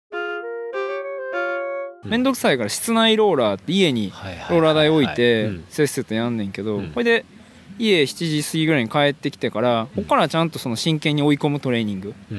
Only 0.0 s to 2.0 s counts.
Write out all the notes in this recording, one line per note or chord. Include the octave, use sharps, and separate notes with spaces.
F4 G#4
A#4
G4 C5
C#5
C#5
C5
F4 C#5